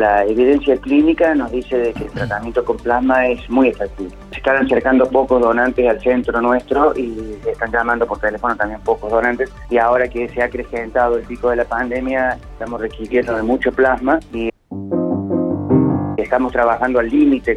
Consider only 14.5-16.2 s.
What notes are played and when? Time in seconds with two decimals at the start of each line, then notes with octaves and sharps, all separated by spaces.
14.71 G2
14.91 F3 C4 D#4
15.11 G2
15.30 F3 C4 D#4
15.50 G1
15.69 F2 C3 D#3 G3
15.89 G1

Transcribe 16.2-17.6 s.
estamos trabajando al límite